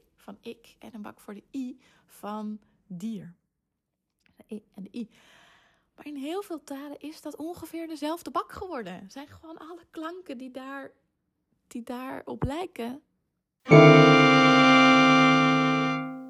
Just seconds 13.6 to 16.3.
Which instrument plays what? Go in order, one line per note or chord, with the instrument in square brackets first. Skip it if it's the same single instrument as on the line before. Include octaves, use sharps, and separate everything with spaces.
[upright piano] D3 E4 [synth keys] D#3 C#7 [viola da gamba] C4 [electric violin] F5 D6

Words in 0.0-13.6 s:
van ik en een bak voor de I van dier. De I en de I. Maar in heel veel talen is dat ongeveer dezelfde bak geworden. Zijn gewoon alle klanken die, daar, die daarop lijken.